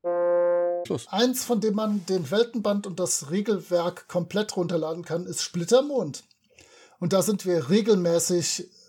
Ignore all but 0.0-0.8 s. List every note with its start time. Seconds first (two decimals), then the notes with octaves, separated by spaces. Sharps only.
0.05 F3